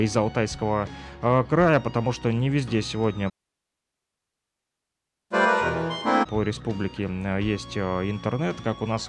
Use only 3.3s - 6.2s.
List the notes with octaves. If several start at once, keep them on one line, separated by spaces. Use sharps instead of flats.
G3 A3 F4 B4 C5 D5
A#4 B4
E2 B2
E3
C6
A3 A#3 C4 D4 E4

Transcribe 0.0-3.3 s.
из Алтайского э, края, потому что не везде сегодня